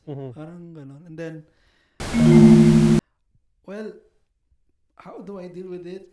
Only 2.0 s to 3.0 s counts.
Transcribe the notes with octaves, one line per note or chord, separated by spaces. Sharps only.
A#3
D#3
F4
A3